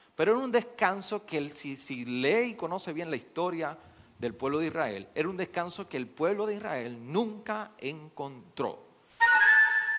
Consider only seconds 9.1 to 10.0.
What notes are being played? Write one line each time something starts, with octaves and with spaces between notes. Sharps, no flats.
A#5
F#6
A5
G#6
A6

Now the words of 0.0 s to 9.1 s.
Pero era un descanso que si, si lee y conoce bien la historia del pueblo de Israel, era un descanso que el pueblo de Israel nunca encontró.